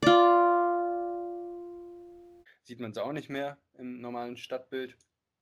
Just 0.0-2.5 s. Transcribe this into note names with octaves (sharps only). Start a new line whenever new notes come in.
F4 D5